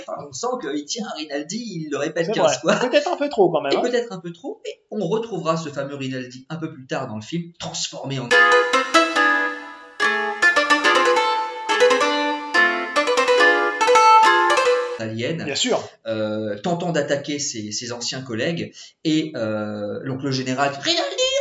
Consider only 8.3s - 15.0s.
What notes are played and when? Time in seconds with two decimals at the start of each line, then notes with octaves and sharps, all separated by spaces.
8.31 B3 F4 G#4 B4
8.52 B4
8.73 C4 C5
8.94 E4 E5
9.16 B3 D4 G#4
10.00 A3 D4 G#4
10.42 F4 F5
10.56 D4 D5
10.70 D4 D5
10.84 B3 D4 F4 G#4 D5
10.95 C4 C5
11.05 B4
11.16 A4
11.69 A3 D4 G#4 A4
11.80 B4
11.90 C4 C5
12.01 D4 D5
12.54 A3 C4 F4
12.96 D4 D5
13.07 B4
13.17 C4 C5
13.28 B4
13.38 D4 F4 G#4
13.81 A4
13.87 B4
13.95 A4
14.23 B3 D4 F4 G#4
14.50 D5
14.57 C5
14.65 B4